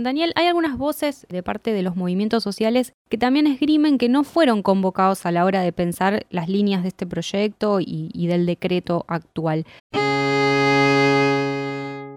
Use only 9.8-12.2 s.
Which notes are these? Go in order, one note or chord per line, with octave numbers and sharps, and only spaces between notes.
C#3 G#4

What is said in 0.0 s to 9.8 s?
Daniel, hay algunas voces de parte de los movimientos sociales que también esgrimen que no fueron convocados a la hora de pensar las líneas de este proyecto y, del decreto actual.